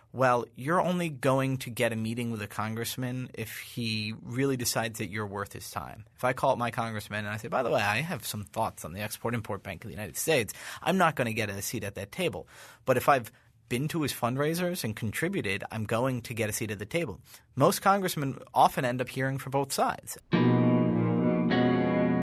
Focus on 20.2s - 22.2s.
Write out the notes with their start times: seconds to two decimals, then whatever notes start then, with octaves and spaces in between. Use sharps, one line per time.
20.33 B2 F3 A#3 D#4 G#4 B4
20.91 A#2
21.21 B2
21.50 F2 B2 F3 G#3 C#4 F#4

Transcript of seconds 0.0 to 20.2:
Well, you're only going to get a meeting with a congressman if he really decides that you're worth his time. If I call up my congressman and I say, by the way, I have some thoughts on the Export Import Bank of the United States, I'm not going to get a seat at that table. But if I've been to his fundraisers and contributed, I'm going to get a seat at the table. Most congressmen often end up hearing from both sides.